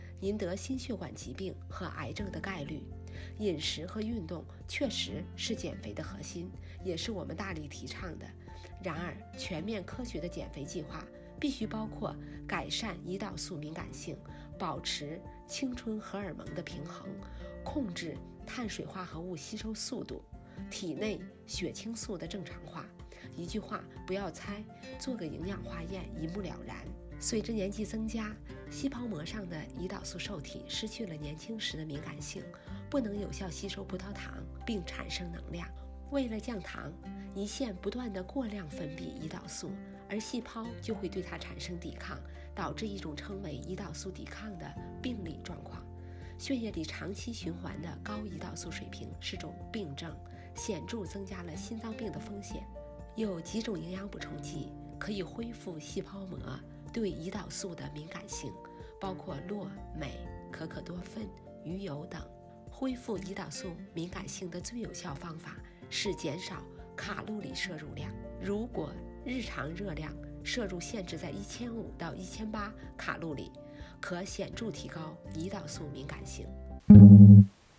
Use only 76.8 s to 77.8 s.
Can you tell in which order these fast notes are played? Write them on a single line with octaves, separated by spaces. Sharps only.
G#3 G#2 G3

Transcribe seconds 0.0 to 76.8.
您得心血管疾病和癌症的概率。饮食和运动确实是减肥的核心，也是我们大力提倡的。然而，全面科学的减肥计划。必须包括改善胰岛素敏感性，保持青春荷尔蒙的平衡，控制碳水化合物吸收速度，体内血清素的正常化。一句话，不要猜，做个营养化验，一目了然。随着年纪增加，细胞膜上的胰岛素受体失去了年轻时的敏感性，不能有效吸收葡萄糖并产生能量。为了降糖，胰腺不断的过量分泌胰岛素。而细胞就会对它产生抵抗，导致一种称为胰岛素抵抗的病理状况。血液里长期循环的高胰岛素水平是种病症，显著增加了心脏病的风险。有几种营养补充剂可以恢复细胞膜对胰岛素的敏感性，包括络镁、可可多酚、鱼油等。恢复胰岛素敏感性的最有效方法是减少卡路里摄入量。如果日常热量摄入限制在一千五到一千八卡路里，可显著提高胰岛素敏感性。